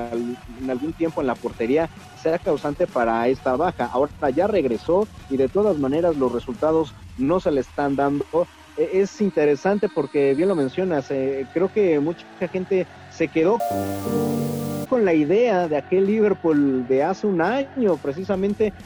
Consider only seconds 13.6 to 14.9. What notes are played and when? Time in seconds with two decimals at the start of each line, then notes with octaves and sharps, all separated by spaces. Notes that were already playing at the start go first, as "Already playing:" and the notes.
Already playing: D5 F5
13.70 G2
14.05 D3 G3 A#3
14.39 G2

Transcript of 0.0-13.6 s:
en algún tiempo en la portería sea causante para esta baja. Ahora ya regresó y de todas maneras los resultados no se le están dando. E, es interesante porque bien lo mencionas, eh, creo que mucha gente se quedó